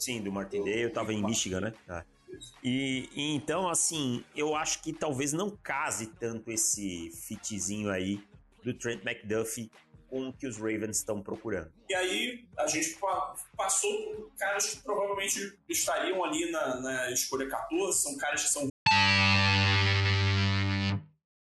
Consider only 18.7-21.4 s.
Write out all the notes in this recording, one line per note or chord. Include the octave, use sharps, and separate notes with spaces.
G2 A5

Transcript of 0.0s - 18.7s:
Sim, do Martin Day, eu tava em Michigan, né? É. E, e, então, assim, eu acho que talvez não case tanto esse fitzinho aí do Trent McDuffie com o que os Ravens estão procurando. E aí a gente passou por caras que provavelmente estariam ali na, na, escolha 14, são caras que são